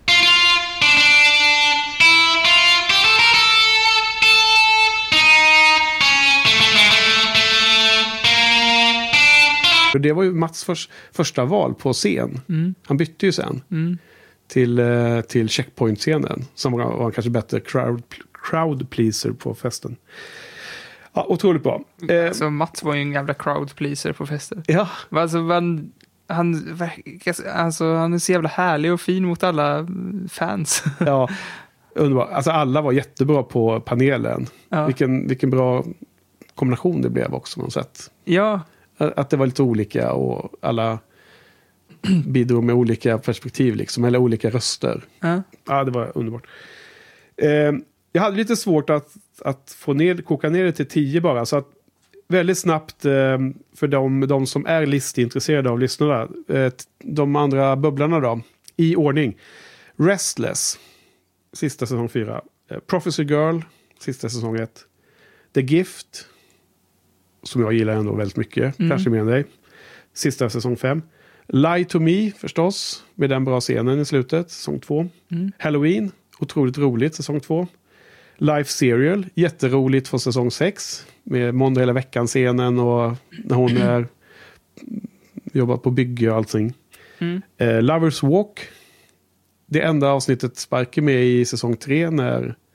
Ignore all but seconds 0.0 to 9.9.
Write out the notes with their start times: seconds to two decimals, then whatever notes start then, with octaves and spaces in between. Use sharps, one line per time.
0.09 F4
0.23 F4
0.82 D4
0.97 D4
2.01 E4
2.45 F4
2.90 G4
3.05 A4
3.19 A#4
3.34 A4
4.23 A4
5.12 D#4
6.01 C#4
6.46 A3
6.61 A3
6.76 G#3
6.91 A3
7.35 A3
8.25 A#3
9.14 D4
9.64 F4
9.72 E4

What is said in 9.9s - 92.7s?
Och det var ju Mats förs, första val på scen. Mm. Han bytte ju sen. Mm. till, eh, till checkpoint-scenen. Som var, var kanske bättre crowd, crowd pleaser på festen. Ja, otroligt bra. Eh, Alltså Mats var ju en jävla crowd pleaser på fester. ja, Alltså, man, han, verkar- alltså, han är så jävla härlig och fin mot alla fans. ja, underbart. Alltså alla var jättebra på panelen. Ja. Vilken, vilken bra kombination det blev också på något sätt. ja, Att det var lite olika och alla bidrog med olika perspektiv, liksom, eller olika röster. Ja. Ja, det var underbart. Eh, jag hade lite svårt att, att få ner, koka ner det till 10 bara. Så att väldigt snabbt eh, för de, de som är listintresserade av lyssnarna. Eh, de andra bubblarna då. I ordning. Restless. Sista säsong 4. Eh, Prophecy Girl. Sista säsong 1. The Gift. Som jag gillar ändå väldigt mycket. Mm. Kanske mer än dig. Sista säsong 5. Lie to me förstås. Med den bra scenen i slutet. Säsong 2. Mm. Halloween. Otroligt roligt. Säsong 2. Life Serial. Jätteroligt från säsong 6. Med måndag hela veckan-scenen och när hon är, jobbar på bygge och allting. Mm. Eh, Lovers Walk. Det enda avsnittet Spark är med i säsong 3 när